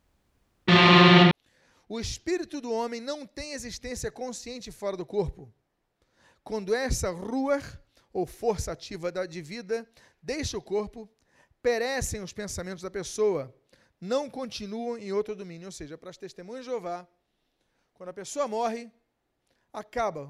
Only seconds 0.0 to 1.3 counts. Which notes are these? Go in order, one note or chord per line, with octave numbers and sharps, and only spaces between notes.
F3 F#3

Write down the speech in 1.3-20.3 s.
O espírito do homem não tem existência consciente fora do corpo. Quando essa rua, ou força ativa de vida, deixa o corpo, perecem os pensamentos da pessoa, não continuam em outro domínio. Ou seja, para as testemunhas de Jeová, quando a pessoa morre, acaba,